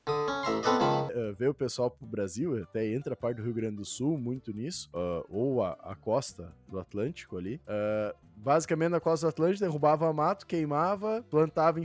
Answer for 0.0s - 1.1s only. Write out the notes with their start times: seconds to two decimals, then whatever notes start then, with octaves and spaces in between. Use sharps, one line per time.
0.07 D3 D#6
0.28 C#4
0.43 A1 E5 A#5 C6
0.63 B3 C4 A4 B4 D5 D#5
0.80 C#2 D#3 F3 A5 B5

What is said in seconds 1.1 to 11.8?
uh, vê o pessoal pro Brasil, até entra a parte do Rio Grande do Sul muito nisso, uh, ou a, a, costa do Atlântico ali. Uh, basicamente, na costa do Atlântico, derrubava mato, queimava, plantava em